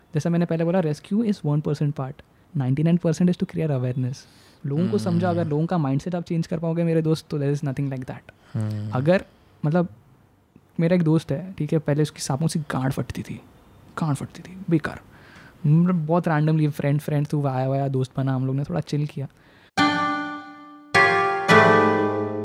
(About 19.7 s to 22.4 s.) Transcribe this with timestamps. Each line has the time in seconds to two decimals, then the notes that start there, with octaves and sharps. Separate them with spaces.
19.77 D4 G5
20.94 F4 G4 A#4 C#5
21.48 G#2 A3 G4 B4 D5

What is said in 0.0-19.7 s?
जैसा मैंने पहले बोला rescue is one percent part ninety nine percent is to create awareness लोगों को समझा अगर लोगों का माइंडसेट आप चेंज कर पाओगे मेरे दोस्त तो there is nothing like that Hmm. अगर मतलब मेरा एक दोस्त है ठीक है पहले उसकी सांपों से गांड फटती थी। गांड फटती थी? बेकार। मतलब बहुत रैंडमली फ्रेंड फ्रेंड तो आया हुआ दोस्त बना हम लोग ने थोड़ा चिल किया।